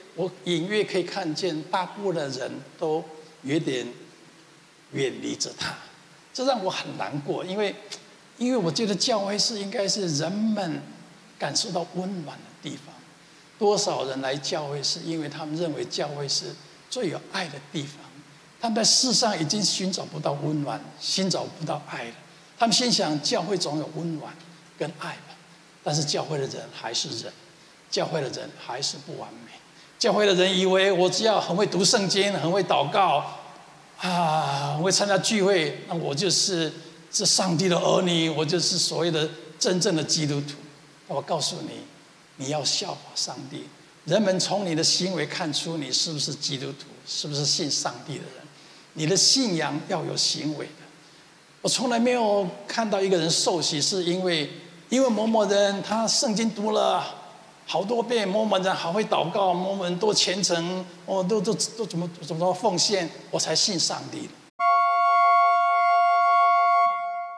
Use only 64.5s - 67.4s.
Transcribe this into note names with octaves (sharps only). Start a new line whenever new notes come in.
F5 C#6